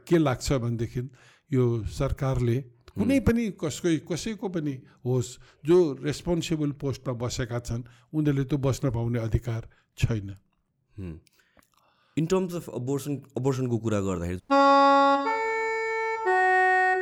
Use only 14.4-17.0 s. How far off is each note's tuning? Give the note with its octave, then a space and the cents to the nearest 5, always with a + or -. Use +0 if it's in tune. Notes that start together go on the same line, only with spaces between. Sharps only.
C#4 +5
A4 +25
F#4 +5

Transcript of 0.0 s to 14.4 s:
के लाग्छ भनेदेखि यो सरकारले कुनै पनि कसै कसैको पनि होस् जो रेस्पोन्सिबल पोस्टमा बसेका छन् उनीहरूले त्यो बस्न पाउने अधिकार छैन। इन टर्म्स अफ अबोर्सन अबोर्सनको कुरा गर्दाखेरि